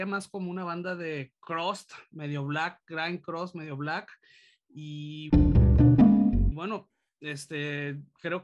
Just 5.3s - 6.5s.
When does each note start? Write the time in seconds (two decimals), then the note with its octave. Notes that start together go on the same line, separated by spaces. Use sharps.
5.33 E1 C2 F3 D4
5.55 C#2 G2 A#2
5.77 D2 B2 A3 D4
5.98 G#3 A#3 B3 C#4
6.33 F#1